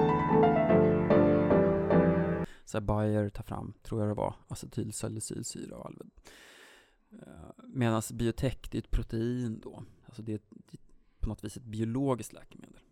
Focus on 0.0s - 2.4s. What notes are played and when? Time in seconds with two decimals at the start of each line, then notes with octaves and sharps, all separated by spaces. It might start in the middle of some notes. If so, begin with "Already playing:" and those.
Already playing: E2 D3 A3 A5
0.09 B5
0.19 B5
0.29 E2 D3 A3 A5
0.43 F5
0.56 E5
0.69 G2 D3 F3 A3 E5
1.10 G2 D3 F3 A3 D5
1.50 F2 E3 G3 D5
1.90 F2 E3 G3 D5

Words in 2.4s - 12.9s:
Så här Bayer tar fram, tror jag det var, acetylsalicylsyra och Alved. Eh, Medan biotech, det är ett protein då. Alltså det är, ett, det är på något vis ett biologiskt läkemedel.